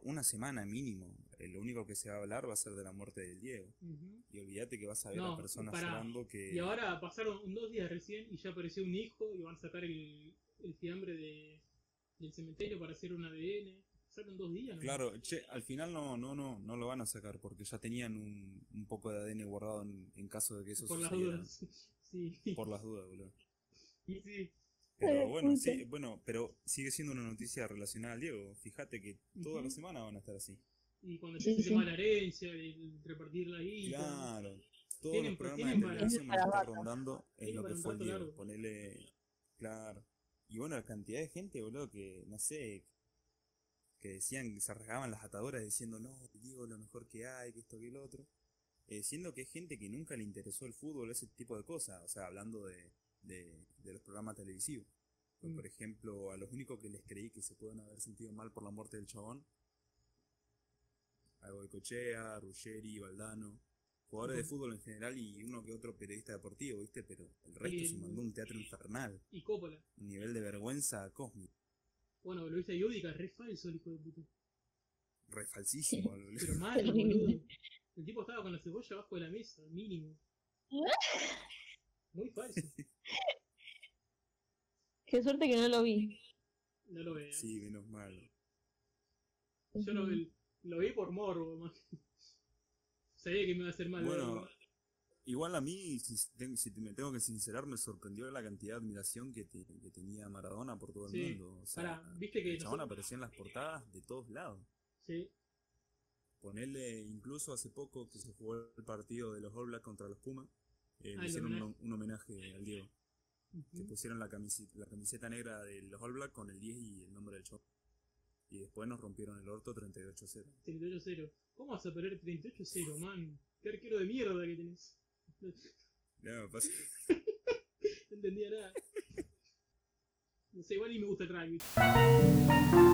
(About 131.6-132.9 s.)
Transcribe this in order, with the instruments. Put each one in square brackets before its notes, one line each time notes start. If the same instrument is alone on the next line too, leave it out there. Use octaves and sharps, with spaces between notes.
[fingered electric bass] A#2 [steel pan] E5 F#5
[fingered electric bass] C2 C3 [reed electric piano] A#4 [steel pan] A#5
[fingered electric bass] E1 F#3 B3 [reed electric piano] D3
[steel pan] D4 A#5
F4 A5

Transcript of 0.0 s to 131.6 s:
una semana mínimo, eh, lo único que se va a hablar va a ser de la muerte del Diego. Y olvídate que vas a ver No, a personas pará. llorando que... Y ahora pasaron dos días recién y ya apareció un hijo y van a sacar el, el fiambre de, del cementerio para hacer un ADN. Pasaron dos días, ¿no? Claro, che, al final no, no, no, no lo van a sacar porque ya tenían un, un poco de ADN guardado en, en caso de que eso Por las sucediera. dudas. Sí. Por las dudas, boludo. Y sí. Pero Eh, bueno, sí, bueno, pero sigue siendo una noticia relacionada al Diego. Fíjate que toda la semana van a estar así. Y cuando Sí, sí. el tema de la herencia, el repartir la guita. Claro. Todos los programas de televisión van a estar rondando en lo que fue el Diego. largo. Ponele, claro. Y bueno, la cantidad de gente, boludo, que, no sé, que decían, que se rasgaban las ataduras diciendo, no, digo lo mejor que hay, que esto, que lo otro. Eh, siendo que es gente que nunca le interesó el fútbol, ese tipo de cosas, o sea, hablando de, de, de los programas televisivos. Pues, Mm. Por ejemplo, a los únicos que les creí que se pueden haber sentido mal por la muerte del chabón, a Goicochea, Ruggeri, Valdano, jugadores de fútbol en general y uno que otro periodista deportivo, ¿viste? Pero el resto Y- se mandó un teatro infernal, Y Coppola. un nivel de vergüenza cósmico, Bueno, lo viste a Yudica, re falso el hijo de puta. re falsísimo, boludo. Pero mal, boludo. El tipo estaba con la cebolla abajo de la mesa, mínimo. Muy falso. Qué suerte que no lo vi. No lo veas. Sí, menos mal. Yo lo, lo vi por morbo, man. Sabía que me iba a hacer mal. Bueno, igual a mí, si, me tengo que sincerar, me sorprendió la cantidad de admiración que, te- que tenía Maradona por todo el Sí. mundo. O sea, Pará, viste que el chabón nosotros- aparecía en las portadas de todos lados. Sí. Ponerle, incluso hace poco que se jugó el partido de los All Blacks contra los Pumas, eh, le hicieron un, homenaje. un homenaje al Diego. Que pusieron la camiseta, la camiseta negra de los All Blacks con el 10 y el nombre del show. Y después nos rompieron el orto 38-0. 38-0. ¿Cómo vas a perder 38-0, man? Qué arquero de mierda que tenés. No pasa- entendía nada. No sé, igual ni me gusta el rugby,